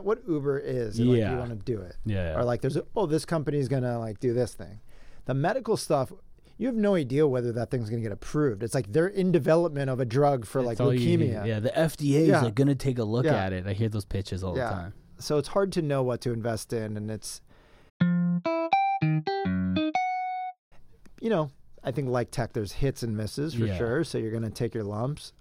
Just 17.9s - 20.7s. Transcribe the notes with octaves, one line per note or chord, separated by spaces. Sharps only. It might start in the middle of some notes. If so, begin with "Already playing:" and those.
F3
E4
G5
D#3
G4
F#2
D#4
F#5